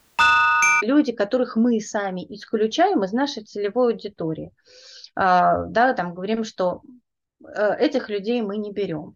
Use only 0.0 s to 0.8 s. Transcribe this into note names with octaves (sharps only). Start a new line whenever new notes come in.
A#5 D#6 F#6 E7
D7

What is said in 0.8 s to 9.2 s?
люди, которых мы сами исключаем из нашей целевой аудитории. Э, да, там говорим, что этих людей мы не берем.